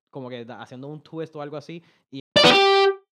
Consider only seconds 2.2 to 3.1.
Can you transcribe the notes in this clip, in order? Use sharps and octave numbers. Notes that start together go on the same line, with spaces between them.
D5
B3
G4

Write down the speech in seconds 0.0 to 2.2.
como que haciendo un twist o algo así y